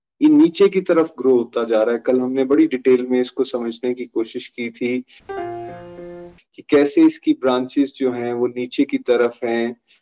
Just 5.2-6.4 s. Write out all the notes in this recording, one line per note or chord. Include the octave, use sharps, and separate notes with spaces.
G4
A#2 F4
F3
F3